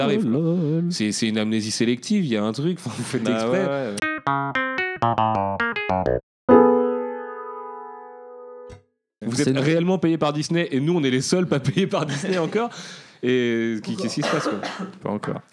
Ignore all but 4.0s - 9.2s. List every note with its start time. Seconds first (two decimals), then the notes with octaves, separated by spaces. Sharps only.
4.02 D#4
4.27 C#3
4.55 C4
4.78 F#4
5.02 A#2
5.18 A2
5.35 G2
5.60 A#3
5.76 G#4
5.89 F#2
6.06 B1
6.49 B3 G#4 A4